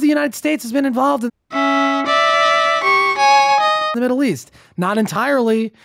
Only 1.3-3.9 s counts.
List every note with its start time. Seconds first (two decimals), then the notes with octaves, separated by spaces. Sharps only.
1.53 C#4 E5
2.06 D5 E5
2.84 G4 C#6
3.17 C#5 G#5
3.60 D#5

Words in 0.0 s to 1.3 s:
the United States has been involved in